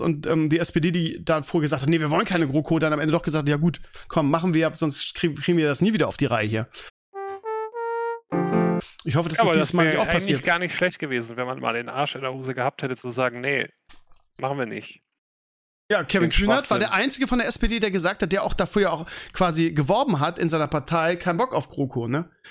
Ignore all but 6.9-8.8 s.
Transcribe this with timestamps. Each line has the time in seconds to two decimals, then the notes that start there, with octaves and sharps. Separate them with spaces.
7.15 G4
7.45 A4
7.74 A#4
8.32 D3 F3 G4
8.52 F3 A3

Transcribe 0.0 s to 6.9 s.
Und ähm, die SPD, die da vorgesagt hat, nee, wir wollen keine GroKo, dann am Ende doch gesagt, ja gut, komm, machen wir, sonst kriegen, kriegen wir das nie wieder auf die Reihe hier.